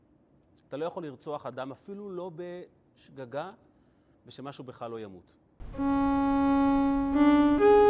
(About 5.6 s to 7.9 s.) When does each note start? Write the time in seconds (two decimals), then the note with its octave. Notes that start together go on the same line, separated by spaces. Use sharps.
5.77 C#4
7.13 D4
7.60 G#4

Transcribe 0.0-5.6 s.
אתה לא יכול לרצוח אדם אפילו לא בשגגה, ושמשהו בכלל לא ימות.